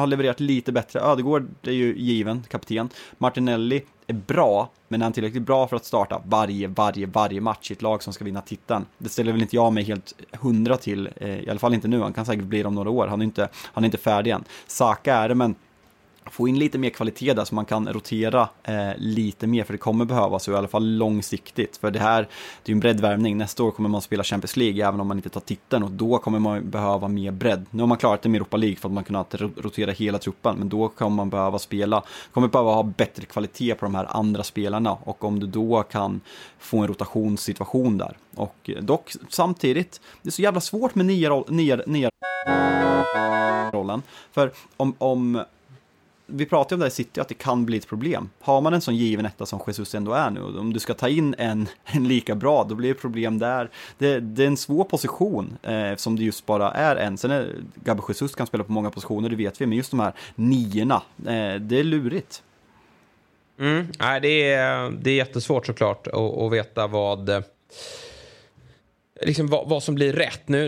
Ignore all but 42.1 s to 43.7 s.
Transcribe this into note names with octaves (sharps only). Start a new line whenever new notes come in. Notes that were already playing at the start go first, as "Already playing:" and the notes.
C#5 F#5
F#2 C#3 E3 C#4 C#5 F#5
B4 E5
A2 A3 E4 C#5 F#5
C#5 F#5
F#4